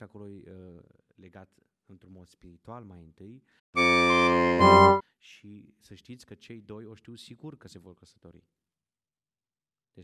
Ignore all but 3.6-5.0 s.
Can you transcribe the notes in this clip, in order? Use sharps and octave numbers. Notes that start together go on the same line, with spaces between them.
F2 D6 C#7
C6
F#2 G3 C6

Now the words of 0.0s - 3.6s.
că acolo e uh, legat într-un mod spiritual mai întâi